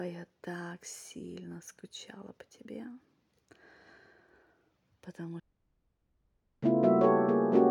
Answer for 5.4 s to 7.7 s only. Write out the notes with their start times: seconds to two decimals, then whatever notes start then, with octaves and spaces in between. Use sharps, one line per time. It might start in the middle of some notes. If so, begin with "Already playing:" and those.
6.62 C#3 A3 B3 E4 F4
6.83 G3 A#3 F#4 E5
7.01 G4 A4 B4 C#5
7.29 A#3 G#4
7.52 G#3 A#3 C#4 F#4 G4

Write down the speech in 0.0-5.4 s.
я так сильно скучала по тебе, потому